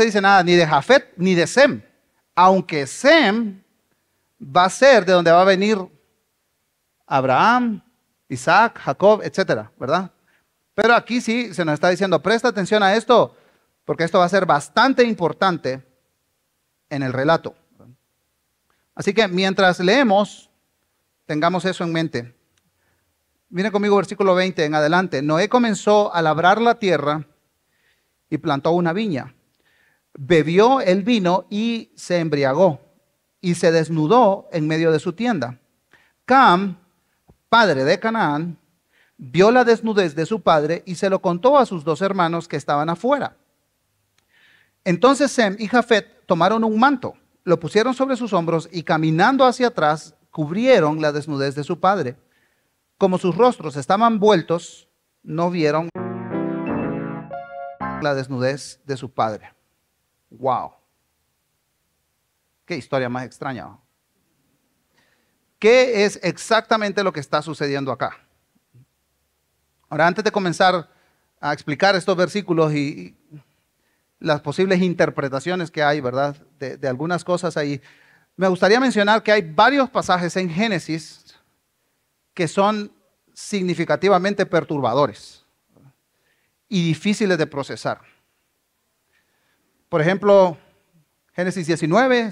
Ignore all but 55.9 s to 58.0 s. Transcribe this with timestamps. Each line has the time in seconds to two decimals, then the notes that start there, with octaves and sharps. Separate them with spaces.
55.95 A#2 F#3
56.31 E3 G3 C4 E4
56.67 G#1 F2 C#3 A#3 D4 E7
56.80 C#3 E3 A3 C#4
57.31 C#5 F5
57.80 C2 G#5 C6 E6 G6 A6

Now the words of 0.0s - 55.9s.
dice nada ni de Jafet ni de Sem. Aunque Sem va a ser de donde va a venir Abraham, Isaac, Jacob, etcétera, ¿verdad? Pero aquí sí se nos está diciendo, presta atención a esto, porque esto va a ser bastante importante en el relato. Así que mientras leemos, tengamos eso en mente. Miren conmigo versículo 20 en adelante. Noé comenzó a labrar la tierra y plantó una viña. Bebió el vino y se embriagó y se desnudó en medio de su tienda. Cam, padre de Canaán, vio la desnudez de su padre y se lo contó a sus dos hermanos que estaban afuera. Entonces Sem y Jafet tomaron un manto, lo pusieron sobre sus hombros y caminando hacia atrás cubrieron la desnudez de su padre. Como sus rostros estaban vueltos, no vieron